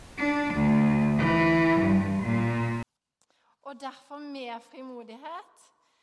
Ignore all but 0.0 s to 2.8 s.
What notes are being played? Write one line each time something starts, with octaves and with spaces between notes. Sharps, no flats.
D4
D2
E3
G2
A#2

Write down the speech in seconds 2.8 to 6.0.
Og derfor med frimodighet,